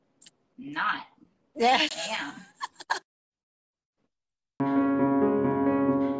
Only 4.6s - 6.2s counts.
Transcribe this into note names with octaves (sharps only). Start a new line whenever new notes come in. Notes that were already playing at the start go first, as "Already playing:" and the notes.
Already playing: C#3
C#4
C#3
G#3
C#3
C#4
C#3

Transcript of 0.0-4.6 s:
not Yeah. It's I am